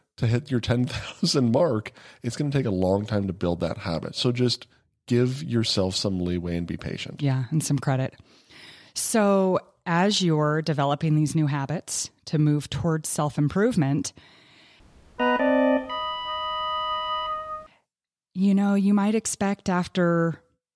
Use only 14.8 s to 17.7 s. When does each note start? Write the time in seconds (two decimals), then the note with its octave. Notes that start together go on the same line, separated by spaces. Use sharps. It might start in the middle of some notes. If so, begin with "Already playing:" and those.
15.20 B3 B4 D#5 A#5
15.39 C4 D5 D#5 A5
15.90 D#5 B5
16.27 D#5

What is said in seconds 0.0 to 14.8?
to hit your 10,000 mark. It's going to take a long time to build that habit. So just give yourself some leeway and be patient. Yeah, and some credit. So, as you're developing these new habits to move towards self improvement,